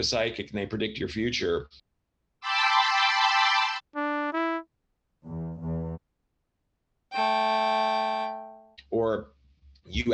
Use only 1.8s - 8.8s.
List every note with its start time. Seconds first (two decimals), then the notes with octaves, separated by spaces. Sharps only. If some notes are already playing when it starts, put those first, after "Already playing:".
2.40 G5 A5 B5 C6 D6 E6
3.96 D4
4.33 E4
5.25 E2
5.60 E2
7.13 A3 G5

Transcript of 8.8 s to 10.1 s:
or you